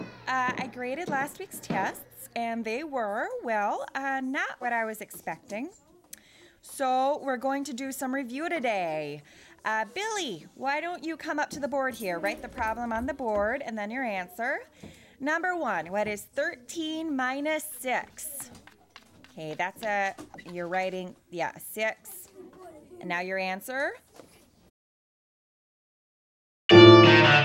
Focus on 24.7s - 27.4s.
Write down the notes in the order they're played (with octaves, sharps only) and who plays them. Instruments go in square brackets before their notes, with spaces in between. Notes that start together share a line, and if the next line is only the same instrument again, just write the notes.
[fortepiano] A2 F3 F4 [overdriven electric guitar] D5
[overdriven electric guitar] D#3 D#4
D3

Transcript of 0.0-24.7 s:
Uh, I graded last week's tests, and they were, well, uh, not what I was expecting. So, we're going to do some review today. Uh, Billy, why don't you come up to the board here? Write the problem on the board and then your answer. Number one, what is 13 minus 6? Okay, that's a, you're writing, yeah, 6. And now your answer.